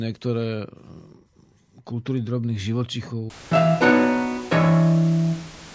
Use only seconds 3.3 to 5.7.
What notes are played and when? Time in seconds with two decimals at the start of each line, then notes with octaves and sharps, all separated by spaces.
3.51 E3 E5 F5
3.81 B3 D4 D#4 F#4 C#5
4.51 E3 D4 C#5 D#5 E5